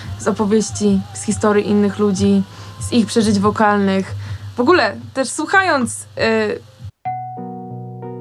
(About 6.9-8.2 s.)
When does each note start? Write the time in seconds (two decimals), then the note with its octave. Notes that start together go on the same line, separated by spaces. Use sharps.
7.05 B2 F#5
7.37 F#3 B3 F#4 A#4
7.70 B2
8.02 B3 F#4 A#4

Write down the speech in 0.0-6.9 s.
z opowieści, z historii innych ludzi, z ich przeżyć wokalnych. W ogóle też słuchając, e,